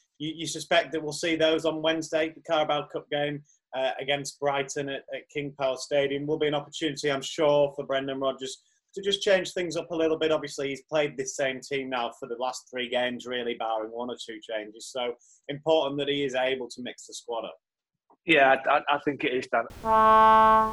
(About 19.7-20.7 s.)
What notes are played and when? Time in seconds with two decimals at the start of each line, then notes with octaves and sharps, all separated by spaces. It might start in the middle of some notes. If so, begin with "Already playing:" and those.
19.85 A3